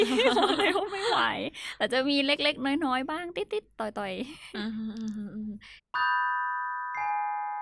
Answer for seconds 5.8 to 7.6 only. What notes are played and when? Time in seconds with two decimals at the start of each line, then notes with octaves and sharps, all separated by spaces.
5.94 B5 C#6 D#6 F#6 G6 A6
6.95 G#5 C7